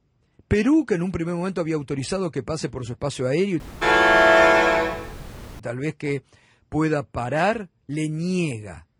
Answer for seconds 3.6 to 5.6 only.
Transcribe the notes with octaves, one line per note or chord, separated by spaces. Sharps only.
E3 F#3 A3 F4 E5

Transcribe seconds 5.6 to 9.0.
tal vez que pueda parar, le niega.